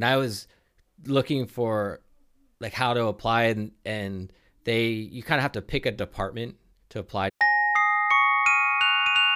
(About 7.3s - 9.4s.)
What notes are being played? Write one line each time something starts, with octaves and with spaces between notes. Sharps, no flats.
G#5 A#6
D#6 C7
C#6 C#7
F6 D#7
F#6 F7
D#7
F#6 F7